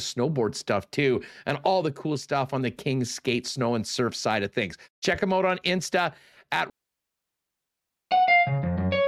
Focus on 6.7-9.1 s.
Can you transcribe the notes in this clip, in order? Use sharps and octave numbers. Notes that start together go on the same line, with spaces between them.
F#5
F5
C#3
F2
F#2
C#5